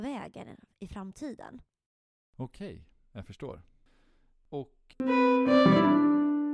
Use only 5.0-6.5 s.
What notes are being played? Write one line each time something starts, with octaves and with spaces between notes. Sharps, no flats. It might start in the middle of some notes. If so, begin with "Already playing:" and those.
Already playing: C4
B4
C4 D5
G3
E4
D4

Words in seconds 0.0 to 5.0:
vägen i framtiden. Okej, jag förstår. Och